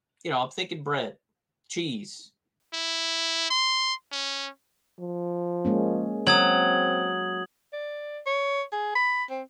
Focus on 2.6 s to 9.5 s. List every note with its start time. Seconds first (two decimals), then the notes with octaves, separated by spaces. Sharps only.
2.74 E4
3.50 C6
4.12 C#4
5.00 F3
5.65 G#3 A#3 C#4
6.27 F#3 C4 D#6 G#6 F#7
7.72 D5
8.26 C#5
8.72 G#4
8.95 B5
9.30 C4